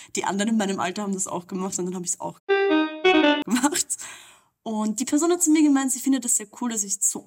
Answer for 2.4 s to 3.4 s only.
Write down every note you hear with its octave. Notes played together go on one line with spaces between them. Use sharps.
G4
D#4
F#4
D#4
D4